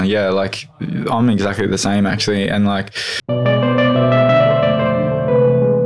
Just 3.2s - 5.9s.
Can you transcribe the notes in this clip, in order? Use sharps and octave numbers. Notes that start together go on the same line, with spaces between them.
B2 D5
G#3 D5
B3 C5
C2 D5
B2 E5
G#3 E5
D3 E5
D5
A3 C5
F2 D5
F2 C5
D3
A3
C3 B4
E3
G#3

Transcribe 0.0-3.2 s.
Yeah, like I'm exactly the same actually, and like